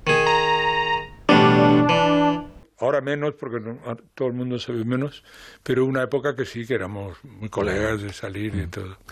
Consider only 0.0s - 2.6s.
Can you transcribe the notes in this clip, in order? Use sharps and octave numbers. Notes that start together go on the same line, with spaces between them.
D#3 G#4
A#5
A1 B2 G3 D4
E3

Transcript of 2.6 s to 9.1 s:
ahora menos porque todo el mundo se ve menos, pero una época que sí, que éramos muy colegas de salir y todo.